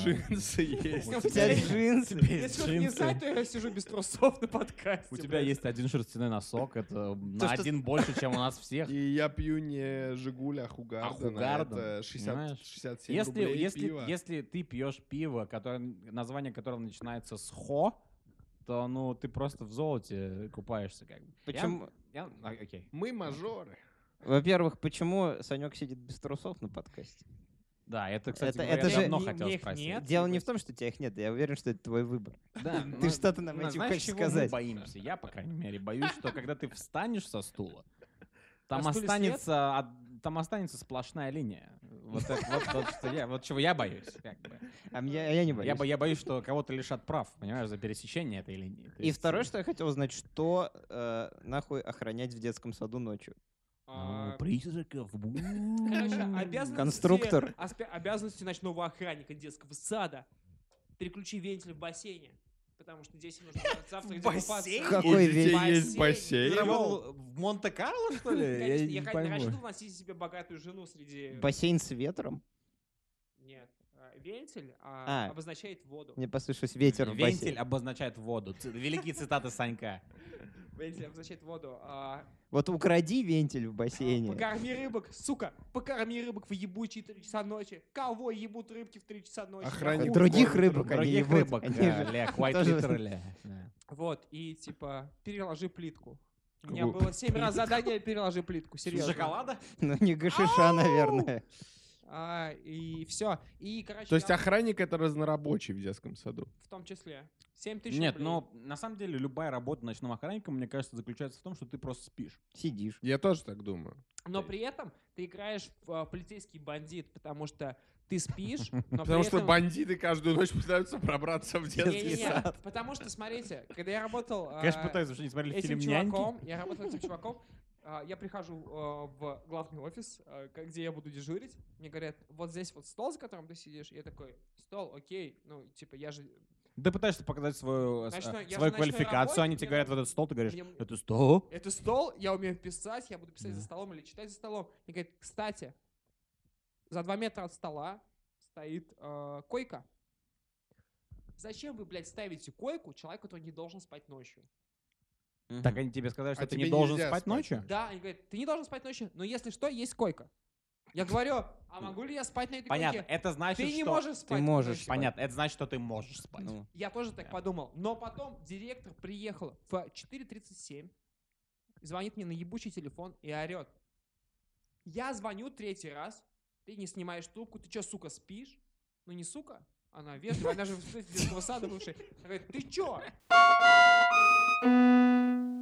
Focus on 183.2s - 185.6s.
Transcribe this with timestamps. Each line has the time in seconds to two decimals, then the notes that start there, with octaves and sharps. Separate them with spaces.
183.31 F5 C#6
183.61 F5 B5
184.12 D#6
184.62 B3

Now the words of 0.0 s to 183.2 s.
Джинсы есть. У тебя джинсы. есть Если кто-то не джинсы. знает, то я сижу без трусов на подкасте. У тебя блядь. есть один шерстяной носок, это на что- один больше, чем у нас всех. И я пью не Жигуль, а Хугарден. А Хугарден, Это 60, понимаешь? 67 Если, рублей если, пива. если ты пьешь пиво, которое, название которого начинается с хо, то ну ты просто в золоте купаешься как бы. Почему? Я, я- а, окей. Мы мажоры. Во-первых, почему Санек сидит без трусов на подкасте? Да, это, кстати, Это- говоря, это я же- давно Мне- хотел мне их спросить. нет. Дело не в том, что у тебя их нет, я уверен, что это твой выбор. Да, Ты ну, что-то нам ну, этим знаешь, хочешь чего сказать? Мы боимся. Я, по крайней мере, боюсь, что когда ты встанешь со стула, там стуле останется, там останется сплошная линия. Вот, это, вот, вот что я, вот чего я боюсь. как бы. А мне, я не боюсь. Я, я боюсь, что кого-то лишат прав, понимаешь, за пересечение этой линии. То И есть, второе, э, что я хотел узнать, что э, нахуй охранять в детском саду ночью? А, ну, призраков. Короче, обязанности... Конструктор. обязанности ночного охранника детского сада. Переключи вентиль в бассейне. Потому что здесь нужно завтра где бассейне? купаться. Какой У детей весь? есть бассейн. Ты работал в Монте-Карло, что ли? Конечно, Я я, не конечно, пойму. рассчитывал найти себе богатую жену среди... Бассейн с ветром? Нет. а, Вентиль а, А. обозначает воду. Мне послышалось ветер в Вентиль бассейн. обозначает воду. Ц- Великие цитаты Санька. Вентиль обозначает воду. А, Вот укради вентиль в бассейне. покорми рыбок, сука, покорми рыбок в ебучие 3 часа ночи. Кого ебут рыбки в 3 часа ночи? Охрани? Других рыбок они Других ебут. рыбок, Они да, же- тоже- literally. Да. Вот, и типа, переложи плитку. У меня было 7 раз задание, переложи плитку, серьезно. Шоколада? Ну, не гашиша, наверное. А, и все. И, короче, То есть я- охранник это разнорабочий в детском саду. в том числе. 7 тысяч Нет, рублей. но на самом деле любая работа ночным охранником, мне кажется, заключается в том, что ты просто спишь. Сидишь. Я тоже так думаю. Но при этом ты играешь в а, полицейский бандит, потому что ты спишь, но Потому что бандиты каждую ночь пытаются пробраться в детский Не-не-не, сад. потому что, смотрите, когда я работал а, Конечно, пытаюсь, потому что не смотрели этим фильм «Няньки». чуваком, я работал этим чуваком, а, я прихожу а, в главный офис, а, где я буду дежурить, мне говорят, вот здесь вот стол, за которым ты сидишь, я такой, стол, окей, ну, типа, я же... Ты пытаешься показать свою, Ночной- свою квалификацию, они тебе говорят, вот этот стол, ты говоришь, мне- это стол? Это стол, я умею писать, я буду писать Да. за столом или читать за столом. И говорит, кстати, за два метра от стола стоит э, койка. Зачем вы, блядь, ставите койку человеку, который не должен спать ночью? Так они тебе сказали, что А ты не должен спать спать ночью? Да, они говорят, ты не должен спать ночью, но если что, есть койка. Я говорю, а могу ли я спать на этой Понятно, койке? это значит, Ты не что... можешь спать. можешь ночью. Понятно, это значит, что ты можешь спать. Ну, Я тоже так подумал. Но потом директор приехал в 4.37, звонит мне на ебучий телефон и орет. Я звоню третий раз, ты не снимаешь трубку, ты что, сука, спишь? Ну не сука, она вежливая, она же в детского сада бывшая. Она говорит, ты чё?